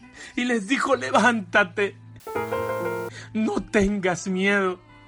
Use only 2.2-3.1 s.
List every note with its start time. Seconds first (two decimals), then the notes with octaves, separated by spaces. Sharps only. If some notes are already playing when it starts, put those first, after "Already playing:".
2.27 A4
2.35 A2 G#4 A#4
2.52 A#4 C5
2.57 A2
2.69 A#4 C5
2.80 F3 A#4 C5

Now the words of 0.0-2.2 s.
y les dijo, levántate,